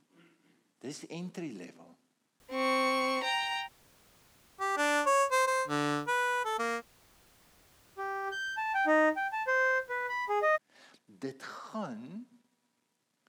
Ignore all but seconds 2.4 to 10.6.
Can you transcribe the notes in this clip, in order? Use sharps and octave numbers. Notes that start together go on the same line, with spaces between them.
C4 C#6
G5 A#5
G4
D4
C#5
C5
C5
D3
B4
A4
A#3
G4
G6
A5
G5
D#4
G5
A5
C5
B4
B5
G#4
D#5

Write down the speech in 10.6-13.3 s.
Dit gaan